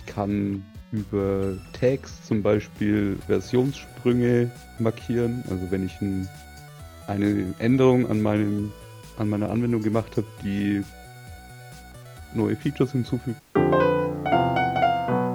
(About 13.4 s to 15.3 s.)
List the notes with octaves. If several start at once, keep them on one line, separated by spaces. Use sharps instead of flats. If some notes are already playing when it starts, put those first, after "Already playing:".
F2 D3 F3 G4
C5
B4
F#5
E2 C3 F3 F5
F#5
F#5
F5
B2 F#3 B4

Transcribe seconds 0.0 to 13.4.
kann über Tags zum Beispiel Versionssprünge markieren. Also wenn ich ein, eine Änderung an, meinem, an meiner Anwendung gemacht habe, die neue Features hinzufügt